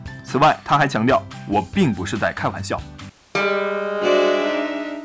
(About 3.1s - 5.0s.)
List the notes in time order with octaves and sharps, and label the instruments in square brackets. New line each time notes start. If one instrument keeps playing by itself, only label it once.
[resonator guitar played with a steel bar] G3 [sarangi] G#3
[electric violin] D4 E5 [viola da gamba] F#4 C5 D5
[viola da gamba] D#4